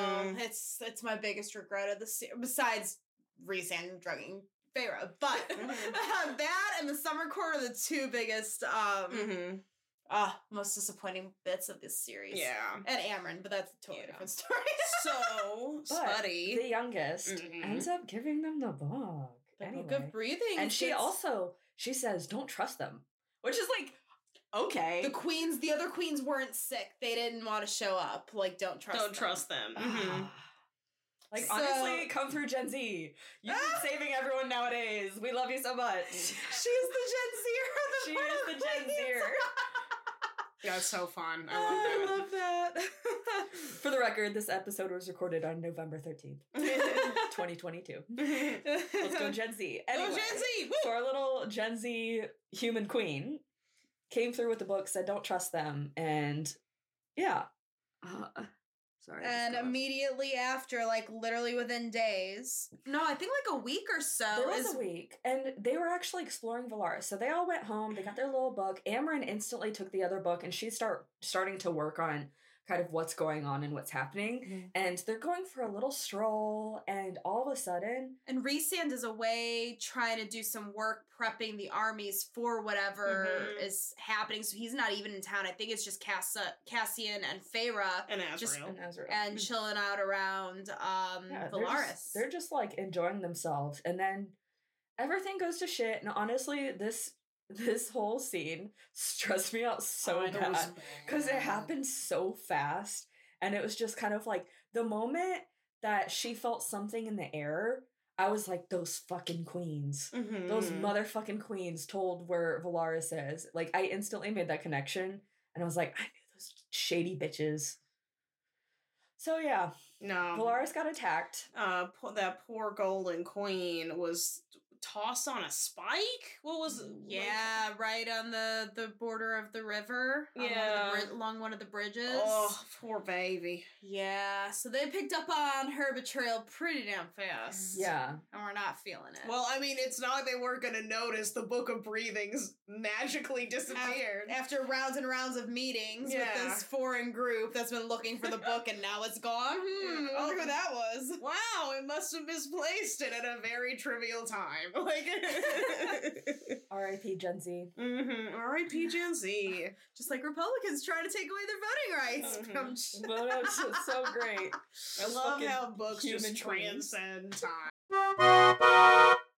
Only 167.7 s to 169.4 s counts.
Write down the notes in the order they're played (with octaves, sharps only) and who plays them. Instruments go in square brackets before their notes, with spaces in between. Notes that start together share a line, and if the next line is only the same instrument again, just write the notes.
[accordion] G4
B2 F#4 D#5 C6
F#4 A#4 B4 D#5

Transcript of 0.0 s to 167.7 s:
Mhm. It's it's my biggest regret of the series. Besides Rhysand drugging Feyre, but Mhm. that and the summer court are the two biggest, um, mm-hmm. ah, most disappointing bits of this series. yeah and Amren, but that's a totally Yeah. different story. so spuddy the youngest Mhm. ends up giving them the book. The anyway. book of breathing, and she also she says don't trust them, which is like okay. the queens, the other queens weren't sick. They didn't want to show up. Like, don't trust. don't them. trust them Mhm. Like So- honestly, come through Gen Z. You're been saving everyone nowadays. We love you so much. She's the Gen Zer. of the She is the Gen. Zer. that's so fun i I love that love that. For the record, this episode was recorded on November 13th, 2022. Let's go Gen Z. Anyway, oh gen z so our little Gen Z human queen came through with the book, said don't trust them, and yeah. Uh, Sorry. And immediately after, like literally within days, no, I think like a week or so there was is a week, and they were actually exploring Velaris. So they all went home. They got their little book. Amren instantly took the other book, and she start starting to work on kind of what's going on and what's happening. Mm-hmm. And they're going for a little stroll, and all of a sudden, And Rhysand is away trying to do some work prepping the armies for whatever Mhm. is happening. So he's not even in town. I think it's just Cassa, Cassian and Feyre And Just- Azriel. and Azriel. and chilling out around um Yeah, they're Velaris. just, they're just like enjoying themselves, and then everything goes to shit. And honestly, this this whole scene stressed me out so Oh, bad because it happened so fast, and it was just kind of like the moment that she felt something in the air. I was like, those fucking queens. Mhm. Those motherfucking queens told where Velaris is. Like, I instantly made that connection, and I was like, I knew those shady bitches. So yeah, no. Velaris got attacked. uh that poor golden queen was tossed on a spike what was yeah, right on the the border of the river. on one of the Yeah. along one of the bridges. oh poor baby Yeah, so they picked up on her betrayal pretty damn fast. Yeah. and we're not feeling it. well i mean it's not like they weren't gonna notice the book of breathings magically disappeared after rounds and rounds of meetings Yeah. with this foreign group that's been looking for the book and now it's gone. Hmm, Yeah. I wonder who that was. wow it must have misplaced it at a very trivial time like R.I.P. Gen Z. mm-hmm. r.i.p gen z Just like Republicans trying to take away their voting rights Mhm. from it's so great. I love how books just transcend time.